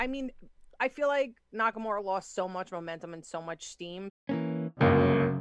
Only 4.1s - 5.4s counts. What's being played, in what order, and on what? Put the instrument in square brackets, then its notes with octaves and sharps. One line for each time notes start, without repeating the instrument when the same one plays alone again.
[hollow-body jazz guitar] E3 A#3 C#4
[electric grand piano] G1 C#2 [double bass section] F#2 [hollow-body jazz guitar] C#3 [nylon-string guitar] A#3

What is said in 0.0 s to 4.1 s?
I mean, I feel like Nakamura lost so much momentum and so much steam.